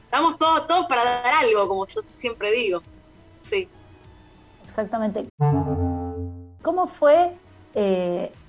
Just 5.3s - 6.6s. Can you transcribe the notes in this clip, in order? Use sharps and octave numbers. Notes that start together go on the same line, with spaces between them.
D3
F#2
F2
F2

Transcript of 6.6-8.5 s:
¿Cómo fue eh,